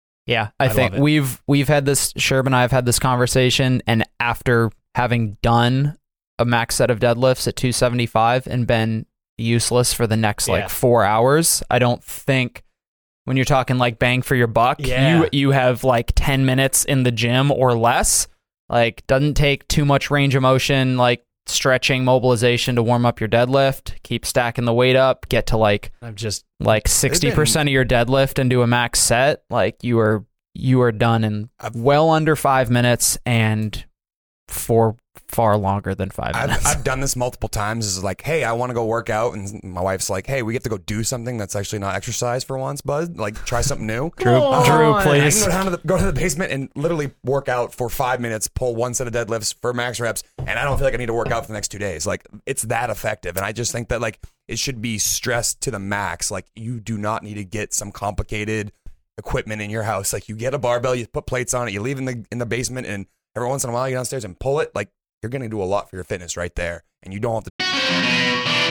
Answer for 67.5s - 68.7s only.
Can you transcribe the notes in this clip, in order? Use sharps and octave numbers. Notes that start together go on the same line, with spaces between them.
F#4
C#4 C5
F2
B2
E3 D4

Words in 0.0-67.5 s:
Yeah, I, I think we've we've had this. Sherb and I have had this conversation, and after having done a max set of deadlifts at 275 and been useless for the next Yeah. like four hours. I don't think when you're talking like bang for your buck, Yeah. you you have like 10 minutes in the gym or less. Like doesn't take too much range of motion, like stretching, mobilization to warm up your deadlift. Keep stacking the weight up. Get to like I'm just like 60% of your deadlift and do a max set. Like you are you are done in I've- well under five minutes and for far longer than 5 I've, minutes. I've done this multiple times. Is like, hey, I want to go work out, and my wife's like, hey, we have to go do something that's actually not exercise for once, bud. Like, try something new. Drew, Come Drew, on. I please. can go down to the go to the basement and literally work out for five minutes, pull one set of deadlifts for max reps, and I don't feel like I need to work out for the next two days. Like it's that effective, and I just think that like it should be stressed to the max. Like you do not need to get some complicated equipment in your house. Like you get a barbell, you put plates on it, you leave it in the in the basement, and every once in a while you get downstairs and pull it. Like you're gonna do a lot for your fitness right there, and you don't have to